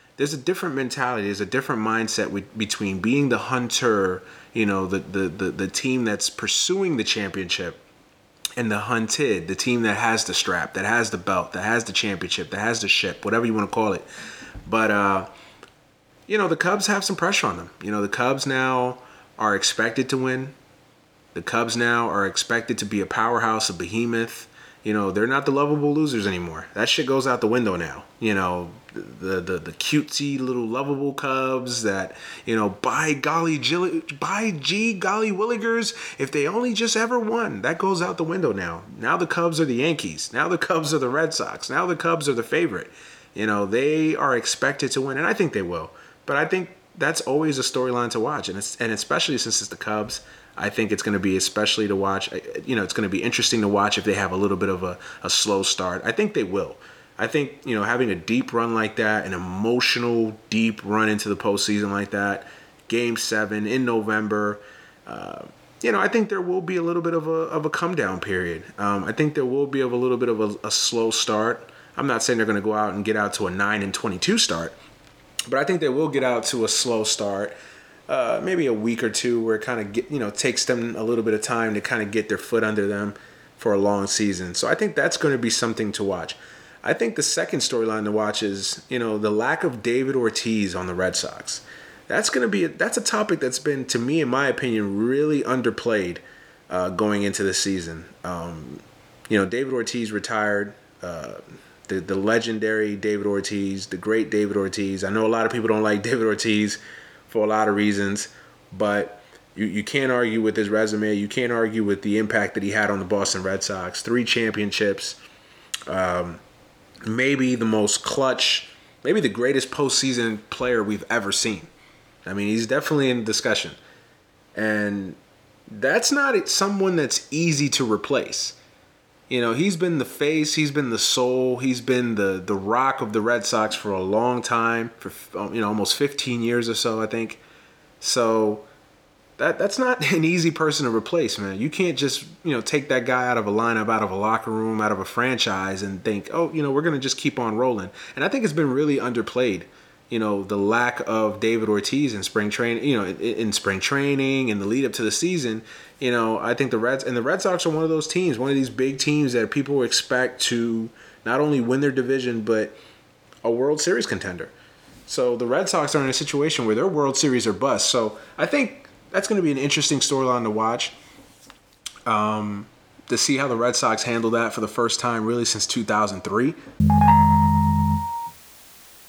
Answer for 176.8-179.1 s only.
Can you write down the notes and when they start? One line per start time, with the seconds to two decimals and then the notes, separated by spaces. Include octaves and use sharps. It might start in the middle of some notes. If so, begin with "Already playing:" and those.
Already playing: F2 D#3 G#3
176.90 G#5
177.01 G#5
177.08 A#5